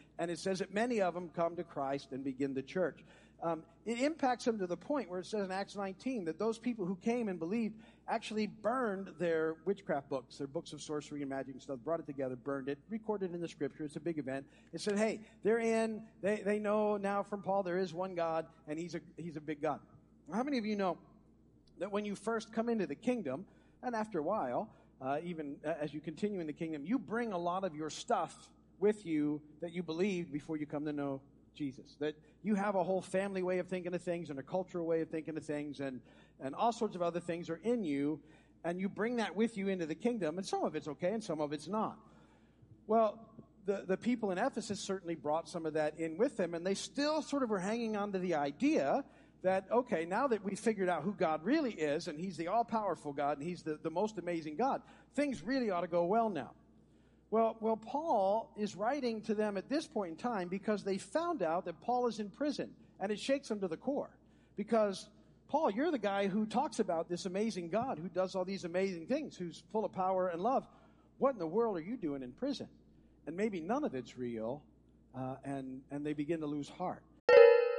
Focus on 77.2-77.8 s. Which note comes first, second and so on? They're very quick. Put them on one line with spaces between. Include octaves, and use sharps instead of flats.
B4 C#5 A#4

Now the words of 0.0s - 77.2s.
And it says that many of them come to Christ and begin the church. Um, it impacts them to the point where it says in Acts 19 that those people who came and believed actually burned their witchcraft books, their books of sorcery and magic and stuff, brought it together, burned it, recorded in the scripture. It's a big event. It said, hey, they're in, they, they know now from Paul there is one God, and he's a, he's a big God. How many of you know that when you first come into the kingdom, and after a while, uh, even as you continue in the kingdom, you bring a lot of your stuff with you that you believed before you come to know Jesus. That you have a whole family way of thinking of things and a cultural way of thinking of things and, and all sorts of other things are in you, and you bring that with you into the kingdom, and some of it's okay and some of it's not. Well, the, the people in Ephesus certainly brought some of that in with them, and they still sort of were hanging on to the idea that, okay, now that we figured out who God really is, and He's the all powerful God, and He's the, the most amazing God, things really ought to go well now. Well, well, Paul is writing to them at this point in time because they found out that Paul is in prison, and it shakes them to the core. Because, Paul, you're the guy who talks about this amazing God who does all these amazing things, who's full of power and love. What in the world are you doing in prison? And maybe none of it's real, uh, and, and they begin to lose heart.